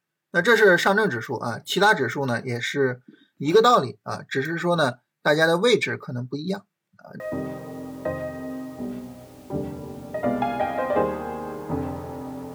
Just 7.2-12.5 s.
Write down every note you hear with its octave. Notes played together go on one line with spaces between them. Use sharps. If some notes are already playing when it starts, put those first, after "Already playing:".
Already playing: C5 D#5
F1 F2 D#3 G3
F2 C3 D#3 C5 D#5
B1 B2 G3
F1 D#2 D3 G3
D#5
C2 B2 G#3 B3 D5 F5
F5 G#5
D#5 G5
C5 D#5
D5
D#2 D#3 G3 G#4 C5
F1 F2 D3